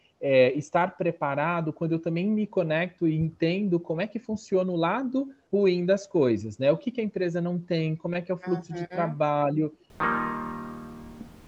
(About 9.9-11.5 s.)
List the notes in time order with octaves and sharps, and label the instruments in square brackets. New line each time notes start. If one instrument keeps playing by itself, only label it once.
[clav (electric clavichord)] D#3 F3 G3 A#3 D#4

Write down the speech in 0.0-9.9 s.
é, estar preparado quando eu também me conecto e entendo como é que funciona o lado ruim das coisas, né? O que, que a empresa não tem, como é que é o fluxo uhum. de trabalho,